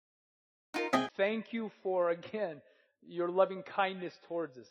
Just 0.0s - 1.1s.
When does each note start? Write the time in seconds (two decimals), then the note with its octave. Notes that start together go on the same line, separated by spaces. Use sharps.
0.74 D#4 F4 A#4
0.93 C4 G#4 D#5 E5 G5 G#5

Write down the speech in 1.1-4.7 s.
Thank you for, again, your loving kindness towards us.